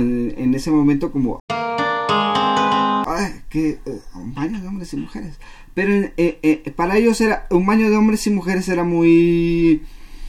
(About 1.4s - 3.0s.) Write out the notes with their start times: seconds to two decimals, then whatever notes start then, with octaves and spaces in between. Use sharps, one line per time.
1.50 A#3
1.78 D4
2.09 G#3
2.35 C4
2.56 B4
2.72 C4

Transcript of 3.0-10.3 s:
ah, que eh, un baño de hombres y mujeres. Pero eh, eh, para ellos era un baño de hombres y mujeres era muy